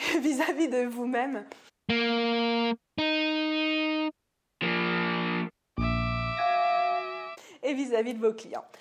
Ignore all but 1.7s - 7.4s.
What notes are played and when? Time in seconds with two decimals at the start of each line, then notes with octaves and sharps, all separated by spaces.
1.90 A#3
2.98 D#4
4.62 F3 A#3
5.78 A#1 E5 D6
6.37 F#4 F5 G#5 A#6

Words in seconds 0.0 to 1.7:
vis-à-vis de vous-même